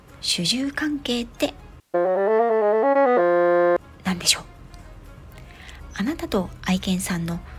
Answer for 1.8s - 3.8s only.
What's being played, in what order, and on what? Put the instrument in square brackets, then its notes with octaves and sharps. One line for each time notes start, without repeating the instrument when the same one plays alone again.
[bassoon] F3
F#3
G3
A3
A#3
A3
G#3
A3
C#4
C#4
B3
F3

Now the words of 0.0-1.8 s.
主従関係って